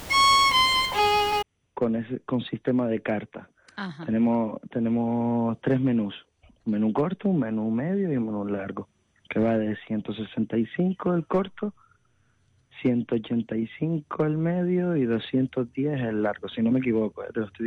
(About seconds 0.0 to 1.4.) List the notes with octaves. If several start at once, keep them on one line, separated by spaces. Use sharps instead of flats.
C#6
C6
G#4